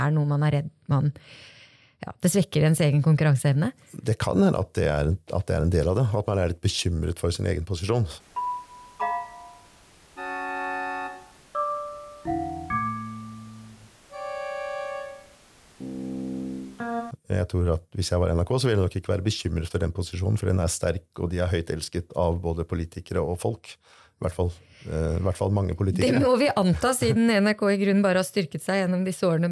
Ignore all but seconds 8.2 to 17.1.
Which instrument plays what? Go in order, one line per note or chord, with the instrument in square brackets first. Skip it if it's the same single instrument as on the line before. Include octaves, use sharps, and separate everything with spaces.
[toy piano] B5
D#5 F5 G5 A#5 B5 D6
[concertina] C#4 F#4 A5 D#6
[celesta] D5 D6 E6
[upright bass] E2 D3 [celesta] E4 F5 F#5
[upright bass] A2 [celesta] D6 G#6 C#7
[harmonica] C#5 D5 G5
[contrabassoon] C2
[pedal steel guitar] A#3